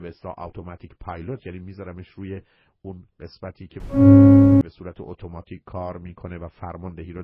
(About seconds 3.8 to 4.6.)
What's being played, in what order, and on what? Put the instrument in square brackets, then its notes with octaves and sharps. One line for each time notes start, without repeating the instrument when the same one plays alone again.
[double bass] G#2 C#4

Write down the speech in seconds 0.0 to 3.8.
به اصطلاح اتوماتیک پایلوت یعنی میذارمش روی اون قسمتی که